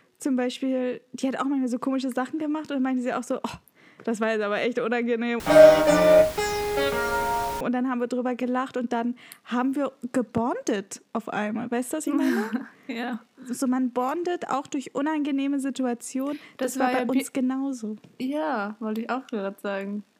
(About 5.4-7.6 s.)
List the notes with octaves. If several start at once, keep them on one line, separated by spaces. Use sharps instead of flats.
G2 D#3 D#4
F2 D4 D5
G#4
C#4
A#3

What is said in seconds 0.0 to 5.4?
zum Beispiel, die hat auch manchmal so komische Sachen gemacht und dann meinte sie auch so, oh, das war jetzt aber echt unangenehm.